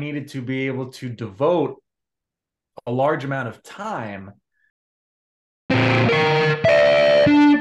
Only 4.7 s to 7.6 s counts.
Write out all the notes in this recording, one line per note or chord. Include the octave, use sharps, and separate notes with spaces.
A#2 C4
A#4 G5
D5 E5
D4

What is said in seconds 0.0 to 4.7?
needed to be able to devote a large amount of time